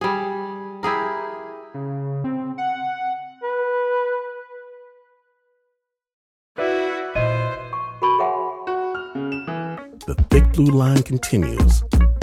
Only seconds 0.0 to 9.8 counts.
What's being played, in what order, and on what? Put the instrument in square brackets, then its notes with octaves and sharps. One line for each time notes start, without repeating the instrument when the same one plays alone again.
[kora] G3 G#4
E4 G4 G#4 A#4
[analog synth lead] C#3
C4
F#5
[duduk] B4
[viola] E4 F#4 [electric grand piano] B4 D5 E5
[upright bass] A#2 C4 [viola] C5 [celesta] D#5 D#7
[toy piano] C#6
F#4 A#4 B5 C#6
G#4 C#5 E5 F#5 G#5 C6
[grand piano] F#4
F6
C#3
E7
E3